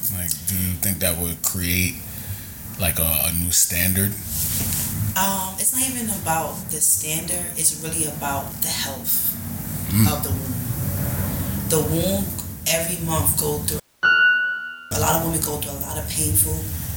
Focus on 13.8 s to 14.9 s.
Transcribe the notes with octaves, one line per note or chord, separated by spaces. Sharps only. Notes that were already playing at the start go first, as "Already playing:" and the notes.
F6 F#6